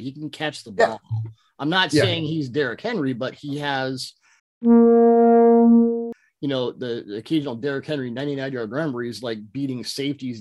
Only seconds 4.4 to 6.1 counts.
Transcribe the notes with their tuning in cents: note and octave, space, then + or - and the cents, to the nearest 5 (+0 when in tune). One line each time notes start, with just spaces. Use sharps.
A#3 -5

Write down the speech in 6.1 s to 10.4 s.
you know, the, the occasional Derrick Henry 99 yard run where he's like beating safeties